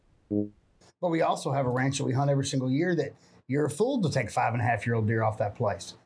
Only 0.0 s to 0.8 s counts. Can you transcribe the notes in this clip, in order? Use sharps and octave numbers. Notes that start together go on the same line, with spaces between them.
G#2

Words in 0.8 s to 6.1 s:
But we also have a ranch that we hunt every single year that you're a fool to take five and a half year old deer off that place